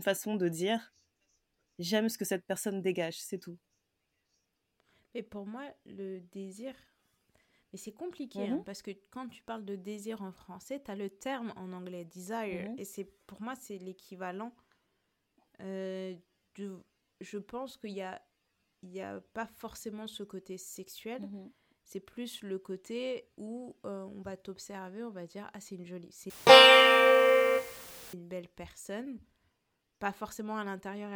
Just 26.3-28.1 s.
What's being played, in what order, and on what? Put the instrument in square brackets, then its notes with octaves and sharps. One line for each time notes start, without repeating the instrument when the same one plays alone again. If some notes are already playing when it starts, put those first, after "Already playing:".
[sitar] A#3 C4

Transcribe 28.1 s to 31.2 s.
une belle personne, pas forcément à l'intérieur et